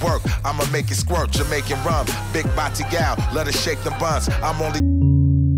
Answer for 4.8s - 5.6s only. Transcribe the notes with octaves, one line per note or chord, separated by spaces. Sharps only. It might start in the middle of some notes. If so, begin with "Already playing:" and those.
Already playing: E2 C#4
C#3